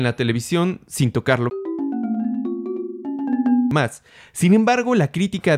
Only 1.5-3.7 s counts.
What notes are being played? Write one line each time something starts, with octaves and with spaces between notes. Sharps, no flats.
G4
E4
C#4
A#3
A3
A3
B3
C4
C4
F4
F#4
F4
C#4
C#4
B3
C4
B3